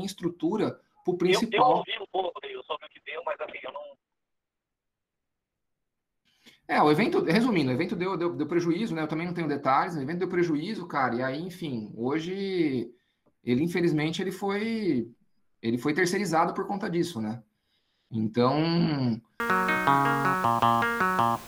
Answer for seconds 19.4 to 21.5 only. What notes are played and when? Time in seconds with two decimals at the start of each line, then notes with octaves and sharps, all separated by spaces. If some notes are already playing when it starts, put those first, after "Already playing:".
Already playing: A#3
19.50 F#3
19.68 D#4
19.87 C#3
20.05 A#3
20.25 F#3
20.44 A#2
20.62 A#2
20.82 A#3
21.00 F#3
21.19 A#2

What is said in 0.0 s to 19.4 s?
estrutura para o principal. Eu, eu ouvi um pouco sobre o que deu, mas assim, eu não, é, o evento, resumindo, o evento deu, deu, deu, prejuízo, né? Eu também não tenho detalhes, o evento deu prejuízo, cara, e aí, enfim, hoje ele, infelizmente, ele foi ele foi terceirizado por conta disso, né? Então,